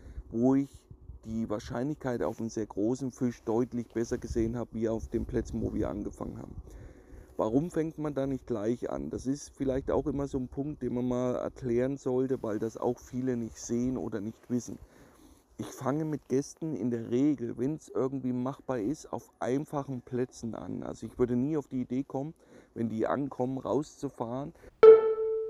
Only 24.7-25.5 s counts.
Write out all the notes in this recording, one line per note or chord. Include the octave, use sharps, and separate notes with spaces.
A4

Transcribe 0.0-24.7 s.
wo ich die Wahrscheinlichkeit auf einen sehr großen Fisch deutlich besser gesehen habe, wie auf den Plätzen, wo wir angefangen haben. Warum fängt man da nicht gleich an? Das ist vielleicht auch immer so ein Punkt, den man mal erklären sollte, weil das auch viele nicht sehen oder nicht wissen. Ich fange mit Gästen in der Regel, wenn es irgendwie machbar ist, auf einfachen Plätzen an. Also ich würde nie auf die Idee kommen, wenn die ankommen, rauszufahren